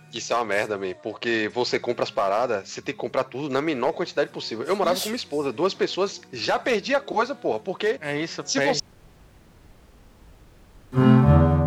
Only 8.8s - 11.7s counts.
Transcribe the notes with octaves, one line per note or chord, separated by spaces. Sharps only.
C3 A3
E2 D3